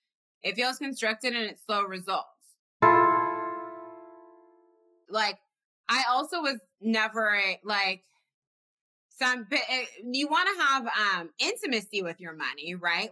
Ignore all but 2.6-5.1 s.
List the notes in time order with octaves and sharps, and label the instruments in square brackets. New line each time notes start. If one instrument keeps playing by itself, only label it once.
[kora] E4 F4 A4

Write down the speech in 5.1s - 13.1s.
Like, I also was never like some but it, you want to have um intimacy with your money, right?